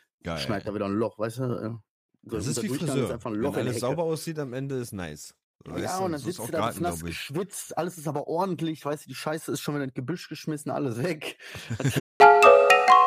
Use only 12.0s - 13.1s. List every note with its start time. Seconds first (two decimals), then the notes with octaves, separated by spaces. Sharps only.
12.20 G#4 F5 G#5 A5 F6
12.43 B4 C#5 E5 D6 D#6 E7
12.70 F#5 E6 A#6 D#7 F7
12.88 F#5 C6 C#6